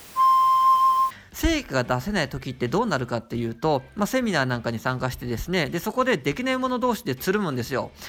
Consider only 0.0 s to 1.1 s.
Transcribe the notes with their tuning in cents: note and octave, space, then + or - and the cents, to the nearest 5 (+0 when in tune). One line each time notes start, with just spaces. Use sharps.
C6 +5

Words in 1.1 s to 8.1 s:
成果が出せない時ってどうなるかっていうと、まあ、セミナーなんかに参加してですね、で、そこでできない者同士でつるむんですよ。